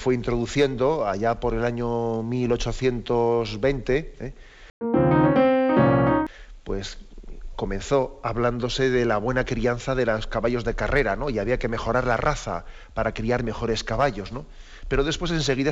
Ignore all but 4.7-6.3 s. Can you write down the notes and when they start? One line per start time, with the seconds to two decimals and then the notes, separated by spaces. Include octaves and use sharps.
4.81 A#3
4.94 D#2 C#3 F3 C4
5.11 D#4
5.24 C#4
5.36 C4
5.69 D#4
5.76 C2 A#2 F3 C#4
6.07 D#4